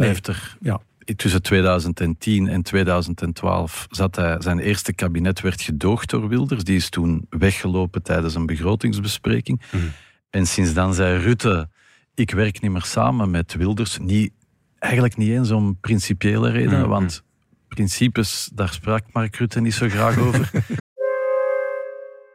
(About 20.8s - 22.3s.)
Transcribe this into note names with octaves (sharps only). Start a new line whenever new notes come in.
G#4 C5 C#5